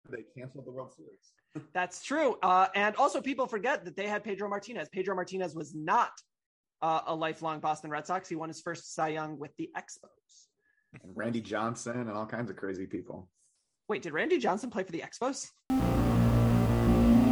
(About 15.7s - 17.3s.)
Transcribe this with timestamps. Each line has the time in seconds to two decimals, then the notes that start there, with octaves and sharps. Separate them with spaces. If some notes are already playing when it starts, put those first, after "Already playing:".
Already playing: C4
15.79 A#1
15.97 A#2
16.15 A#1
16.32 A#2
16.51 A#1
16.69 A#2
16.87 A#1 A#3
17.05 A#2
17.13 C4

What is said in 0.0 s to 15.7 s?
They canceled the World Series. That's true. Uh, and also, people forget that they had Pedro Martinez. Pedro Martinez was not uh, a lifelong Boston Red Sox. He won his first Cy Young with the Expos. And Randy Johnson and all kinds of crazy people. Wait, did Randy Johnson play for the Expos?